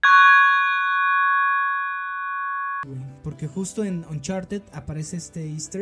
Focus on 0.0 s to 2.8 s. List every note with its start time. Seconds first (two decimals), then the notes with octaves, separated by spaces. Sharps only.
0.03 C#6 F#6 G#6